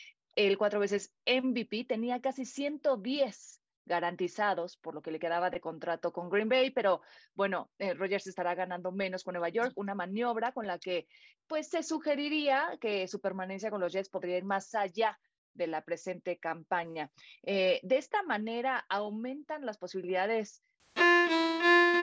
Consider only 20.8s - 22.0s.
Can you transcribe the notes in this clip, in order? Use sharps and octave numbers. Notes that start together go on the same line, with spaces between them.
F4
E4
F4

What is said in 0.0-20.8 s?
El cuatro veces MVP tenía casi 110 garantizados por lo que le quedaba de contrato con Green Bay, pero bueno, eh, Rodgers estará ganando menos con Nueva York, una maniobra con la que pues se sugeriría que su permanencia con los Jets podría ir más allá de la presente campaña. Eh, de esta manera, aumentan las posibilidades